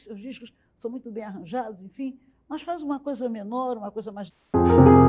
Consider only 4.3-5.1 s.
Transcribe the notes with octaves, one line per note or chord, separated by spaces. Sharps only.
F2 G#4
A#4
C3
G#4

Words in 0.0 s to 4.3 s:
seus discos são muito bem arranjados, enfim, mas faz uma coisa menor, uma coisa mais